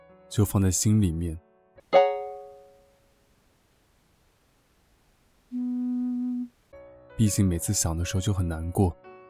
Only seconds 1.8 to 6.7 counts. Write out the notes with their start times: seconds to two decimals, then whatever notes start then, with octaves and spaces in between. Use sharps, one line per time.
1.93 G#4 C#5 F#5 A#5
5.52 B3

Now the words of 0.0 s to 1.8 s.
就放在心里面。